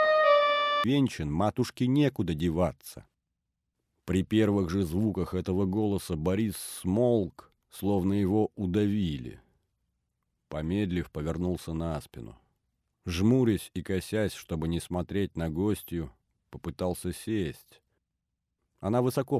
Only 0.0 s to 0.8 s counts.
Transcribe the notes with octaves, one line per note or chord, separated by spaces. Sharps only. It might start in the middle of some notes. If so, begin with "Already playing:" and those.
Already playing: D#5
D5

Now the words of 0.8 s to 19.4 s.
венчан, матушке некуда деваться. При первых же звуках этого голоса Борис смолк, словно его удавили. Помедлив, повернулся на спину. Жмурясь и косясь, чтобы не смотреть на гостью, попытался сесть. Она высоко